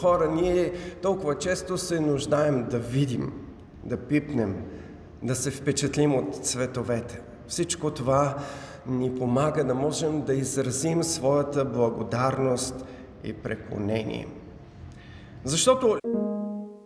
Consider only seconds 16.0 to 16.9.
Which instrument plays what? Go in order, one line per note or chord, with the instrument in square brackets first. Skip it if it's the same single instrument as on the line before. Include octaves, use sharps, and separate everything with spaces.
[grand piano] A#3
G#3